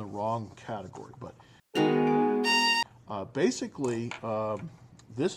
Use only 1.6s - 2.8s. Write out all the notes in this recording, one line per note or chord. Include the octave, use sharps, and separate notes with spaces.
D#3 G#3 B3 F#4 G#4 A#5
D6
A#5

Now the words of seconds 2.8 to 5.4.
uh, basically, um, this